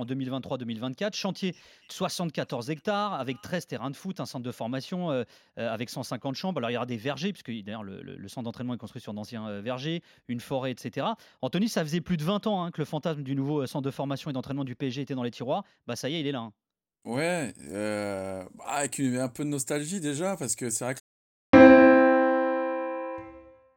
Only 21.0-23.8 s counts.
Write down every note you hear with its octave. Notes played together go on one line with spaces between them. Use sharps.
C4 E4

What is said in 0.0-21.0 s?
en 2023-2024. Chantier de 74 hectares, avec 13 terrains de foot, un centre de formation euh, euh, avec 150 chambres. Alors il y aura des vergers, puisque d'ailleurs le, centre d'entraînement est construit sur d'anciens euh, vergers, une forêt, etc. Anthony, ça faisait plus de 20 ans hein, que le fantasme du nouveau centre de formation et d'entraînement du PSG était dans les tiroirs. Bah ça y est, il est là. hein. Ouais, euh, bah, avec une- un peu de nostalgie déjà, parce que c'est vrai que